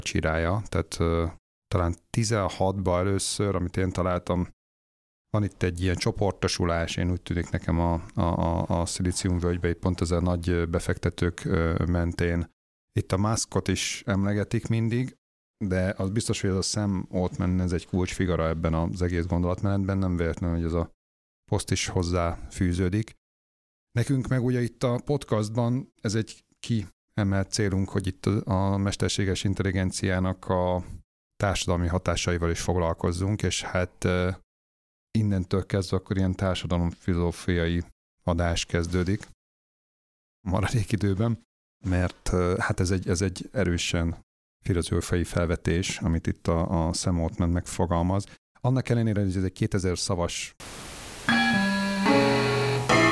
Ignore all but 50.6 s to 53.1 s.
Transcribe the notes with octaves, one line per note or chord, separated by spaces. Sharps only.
A#3 G5 G#6
G3
B2 A3 C#4 G#4
A#1 E4 C7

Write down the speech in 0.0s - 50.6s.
csirája, tehát talán 16-ban először, amit én találtam, van itt egy ilyen csoportosulás, én úgy tűnik nekem a, a, a, a völgybe, itt pont ez a nagy befektetők mentén. Itt a maszkot is emlegetik mindig, de az biztos, hogy ez a Sam Altman, ez egy kulcsfigara ebben az egész gondolatmenetben, nem véletlenül, hogy ez a poszt is hozzá fűződik. Nekünk meg ugye itt a podcastban ez egy kiemelt célunk, hogy itt a mesterséges intelligenciának a társadalmi hatásaival is foglalkozzunk, és hát innentől kezdve akkor ilyen társadalom filozófiai adás kezdődik maradék időben, mert hát ez egy, ez egy erősen filozófiai felvetés, amit itt a, a Sam Altman megfogalmaz. Annak ellenére, hogy ez egy 2000 szavas